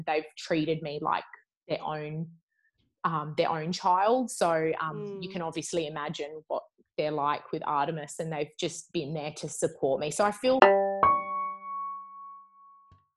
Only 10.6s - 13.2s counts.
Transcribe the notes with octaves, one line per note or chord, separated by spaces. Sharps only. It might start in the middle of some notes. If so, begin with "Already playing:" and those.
G3
C#6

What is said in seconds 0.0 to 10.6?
they've treated me like their own um, their own child so um, you Mm. can obviously imagine what they're like with artemis and they've just been there to support me so i feel